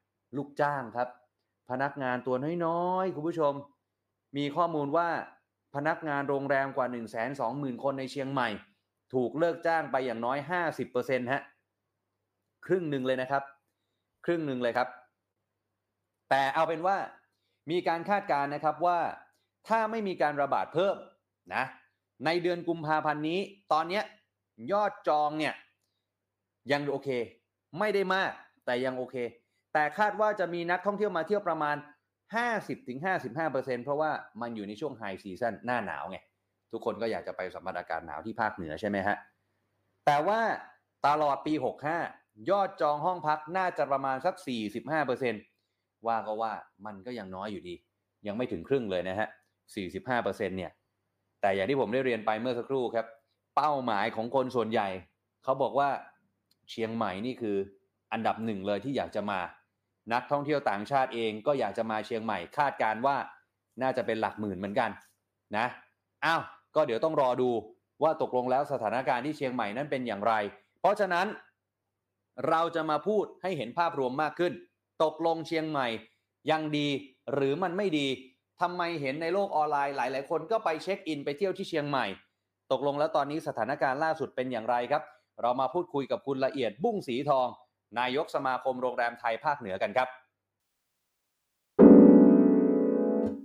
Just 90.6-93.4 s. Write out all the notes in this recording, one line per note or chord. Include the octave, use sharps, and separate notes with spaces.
F#3 G#3 A3 B3 C#4 D4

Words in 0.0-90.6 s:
ลูกจ้างครับพนักงานตัวน้อยๆ คุณผู้ชมมีข้อมูลว่า พนักงานโรงแรมกว่า 1 2 0 0 0 0 คนในเชียงใหม่ ถูกเลิกจ้างไปอย่างน้อย 50%ฮะ ครึ่งหนึ่งเลยนะครับครึ่งหนึ่งเลยครับแต่เอาเป็นว่ามีการคาดการณ์นะครับว่าถ้าไม่มีการระบาดเพิ่มนะในเดือนกุมภาพันธ์นี้ตอนนี้ยอดจองเนี่ยยังโอเคไม่ได้มากแต่ยังโอเคแต่คาดว่าจะมีนักท่องเที่ยวมาเที่ยวประมาณ 50-55%เพราะว่า มันอยู่ในช่วงไฮซีซันหน้าหนาวไงทุกคนก็อยากจะไปสัมผัสอากาศหนาวที่ภาคเหนือใช่ไหมฮะแต่ว่าตลอดปี 65 ยอดจองห้องพักน่าจะประมาณสัก 45%ว่าก็ว่า มันก็ยังน้อยอยู่ดียังไม่ถึงครึ่งเลยนะฮะ 45%เนี่ย แต่อย่างที่ผมได้เรียนไปเมื่อสักครู่ครับเป้าหมายของคนส่วนใหญ่เขาบอกว่าเชียงใหม่นี่คืออันดับหนึ่งเลยที่อยากจะมานักท่องเที่ยวต่างชาติเองก็อยากจะมาเชียงใหม่คาดการว่าน่าจะเป็นหลักหมื่นเหมือนกันนะอ้าวก็เดี๋ยวต้องรอดูว่าตกลงแล้วสถานการณ์ที่เชียงใหม่นั้นเป็นอย่างไรเพราะฉะนั้นเราจะมาพูดให้เห็นภาพรวมมากขึ้นตกลงเชียงใหม่ยังดีหรือมันไม่ดีทำไมเห็นในโลกออนไลน์หลาย ๆ คนก็ไปเช็คอินไปเที่ยวที่เชียงใหม่ตกลงแล้วตอนนี้สถานการณ์ล่าสุดเป็นอย่างไรครับเรามาพูดคุยกับคุณละเอียดบุ้งสีทองนายกสมาคมโรงแรมไทยภาคเหนือกันครับ